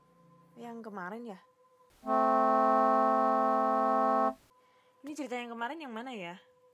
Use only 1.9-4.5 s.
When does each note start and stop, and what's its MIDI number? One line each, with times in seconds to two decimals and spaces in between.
2.05 4.28 57
2.05 4.28 60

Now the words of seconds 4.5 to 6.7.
Ini cerita yang kemarin yang mana ya?